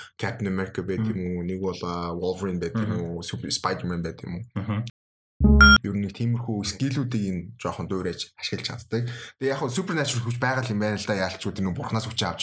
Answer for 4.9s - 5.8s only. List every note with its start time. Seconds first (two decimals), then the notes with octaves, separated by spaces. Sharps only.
5.40 C#2 G#3
5.61 F6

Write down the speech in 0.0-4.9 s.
Captain America байт юм уу, нэг бол Wolverine байт юм уу, Spider-Man байт юм уу.